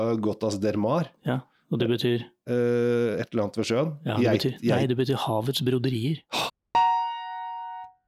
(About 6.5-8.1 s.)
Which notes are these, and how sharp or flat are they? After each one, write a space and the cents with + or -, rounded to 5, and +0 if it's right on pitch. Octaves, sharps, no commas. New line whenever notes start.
F#5 +0 A#5 +0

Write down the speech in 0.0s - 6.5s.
Gotas Dermar. Ja, og det betyr, Uh, et eller annet ved sjøen. ja, det betyr, jeg- Nei, det betyr havets broderier.